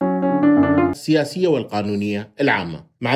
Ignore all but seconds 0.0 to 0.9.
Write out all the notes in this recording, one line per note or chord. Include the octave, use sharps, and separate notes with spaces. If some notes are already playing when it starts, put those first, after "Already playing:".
F#3 C#4
C#4
D3
D3 D4
F#2
D3 D4
F4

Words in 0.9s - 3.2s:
السياسية والقانونية العامة. مع